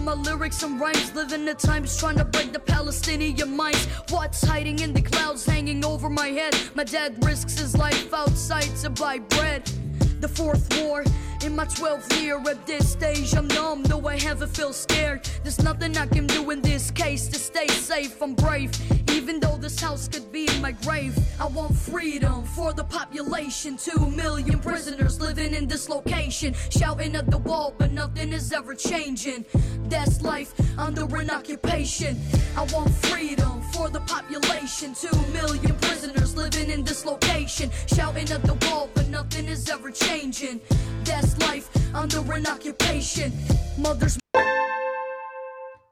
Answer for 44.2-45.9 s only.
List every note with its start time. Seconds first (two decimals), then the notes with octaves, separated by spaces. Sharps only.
44.35 C5 A5 A6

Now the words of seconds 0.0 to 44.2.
my lyrics and rhymes, living the times trying to break the Palestinian minds. What's hiding in the clouds hanging over my head? My dad risks his life outside to buy bread. The fourth war in my 12th year at this stage, I'm numb, though I haven't feel scared. There's nothing I can do in this case to stay safe. I'm brave, even though this house could be in my grave. I want freedom for the population. Two million prisoners living in this location, shouting at the wall, but nothing is ever changing. That's life under an occupation. I want freedom for the population. Two million prisoners living in this location, shouting at the wall, but nothing is ever changing. That's life under an occupation. Mothers